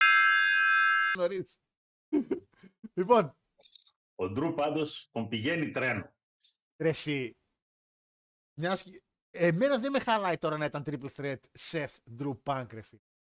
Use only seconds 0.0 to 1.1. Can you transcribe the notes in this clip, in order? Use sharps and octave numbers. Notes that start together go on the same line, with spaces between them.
E6 G6 G#6 C7 D#7 F7